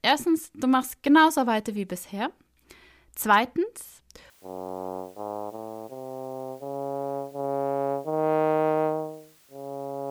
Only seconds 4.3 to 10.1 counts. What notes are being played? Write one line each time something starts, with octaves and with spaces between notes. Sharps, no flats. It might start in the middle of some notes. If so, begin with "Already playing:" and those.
F#2
G#2
A2
C3
C#3
C#3
D#3
C#3